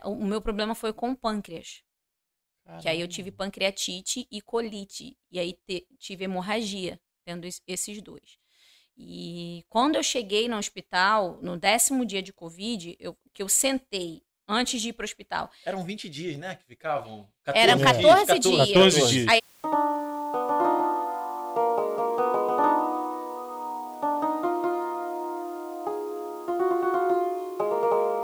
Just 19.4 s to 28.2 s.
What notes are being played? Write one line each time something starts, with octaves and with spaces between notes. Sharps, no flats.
D#4
D4
B3
D4
D#4 F4
D4
A#3
G#3
A#3
B3
G#3
B3
D4
D#4
D4
D#4
F4
F4
G#4
F4
F#4
F4
F#4
F4
F4
G#3
A#3
A#3
G#3